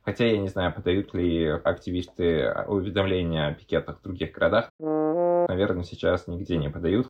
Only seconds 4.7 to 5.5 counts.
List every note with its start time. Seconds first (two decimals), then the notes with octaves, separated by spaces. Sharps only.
4.82 D#3
5.15 F3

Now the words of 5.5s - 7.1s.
Наверное, сейчас нигде не подают.